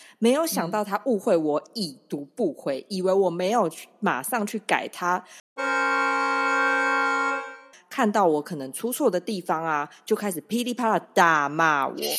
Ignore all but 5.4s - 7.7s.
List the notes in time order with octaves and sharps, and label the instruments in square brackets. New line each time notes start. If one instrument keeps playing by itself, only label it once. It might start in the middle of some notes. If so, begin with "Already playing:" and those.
[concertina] C#4 A#4 C5 C#6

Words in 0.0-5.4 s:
没有想到他误会我已读不回，以为我没有去马上去改。他